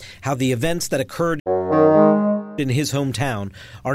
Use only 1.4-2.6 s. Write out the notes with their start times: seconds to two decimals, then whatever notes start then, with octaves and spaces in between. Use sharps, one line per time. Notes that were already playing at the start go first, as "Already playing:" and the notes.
1.46 F#2
1.70 D#3
1.95 G#3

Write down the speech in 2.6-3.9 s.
in his hometown are